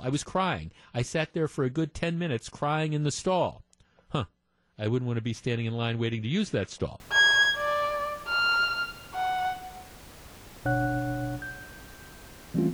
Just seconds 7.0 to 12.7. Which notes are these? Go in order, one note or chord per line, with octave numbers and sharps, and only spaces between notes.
G#6
D5
F6
F#5
G1 B2 D4 C#5 F#5 F#6
G6
E3 G3 A3 C4 C#4 F4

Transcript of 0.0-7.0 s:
I was crying. I sat there for a good ten minutes crying in the stall. Huh. I wouldn't want to be standing in line waiting to use that stall.